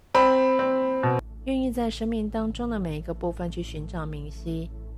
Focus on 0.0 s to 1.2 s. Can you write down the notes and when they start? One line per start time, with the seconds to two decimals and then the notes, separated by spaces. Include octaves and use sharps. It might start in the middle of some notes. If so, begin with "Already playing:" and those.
0.15 C4 B5
0.59 C4
1.03 B2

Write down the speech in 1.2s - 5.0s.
愿意在生命当中的每一个部分去寻找明晰。